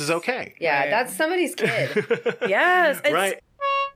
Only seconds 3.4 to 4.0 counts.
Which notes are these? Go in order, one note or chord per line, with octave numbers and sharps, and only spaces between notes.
C#5